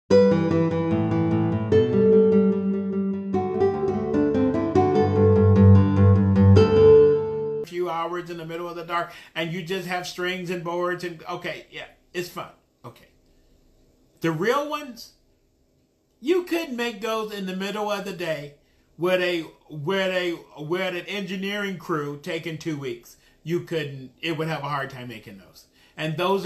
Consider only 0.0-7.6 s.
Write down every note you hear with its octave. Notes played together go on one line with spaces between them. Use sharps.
G3 B4
E3
E3
E3
A2
E3
A2
A2
B2 A4
G3
G3
G3
G3
G3
G3
G3
D3 F#4
A3
G4
D2
F#4
A3
D2 D4
D3 C4
D3 E4
D3 F#4
G2 A4
G2
G2
G2
D3
G2
G2
G2
D2 A4
D3